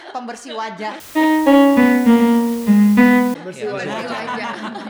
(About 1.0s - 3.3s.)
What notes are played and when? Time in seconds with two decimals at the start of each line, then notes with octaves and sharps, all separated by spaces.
1.16 D#4
1.46 C#4
1.77 B3
2.06 A#3
2.66 G#3
2.97 B3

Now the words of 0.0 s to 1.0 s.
Pembersih wajah.